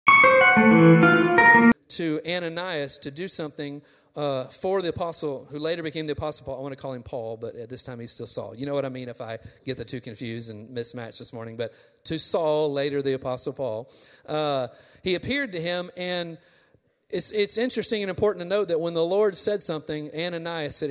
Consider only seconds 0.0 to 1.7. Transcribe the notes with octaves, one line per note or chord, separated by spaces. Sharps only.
C#6
C5
F#5
A3
E3
F4
A#4
A#3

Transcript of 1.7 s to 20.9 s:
to Ananias to do something uh, for the apostle who later became the apostle Paul. I want to call him Paul, but at this time he's still Saul. You know what I mean if I get the two confused and mismatched this morning. But to Saul, later the apostle Paul, uh, he appeared to him and it's, it's interesting and important to note that when the Lord said something, Ananias said,